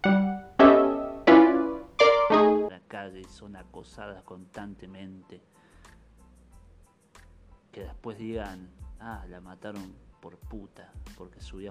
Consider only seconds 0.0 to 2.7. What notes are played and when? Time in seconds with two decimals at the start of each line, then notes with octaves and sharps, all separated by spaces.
0.04 G3 F#5
0.59 B3 C#4 G4 A4 D#5 E5
1.27 C#4 E4 F4 B4 D5
1.99 A#4 D5 C6 D6
2.30 A3 D#4 G#4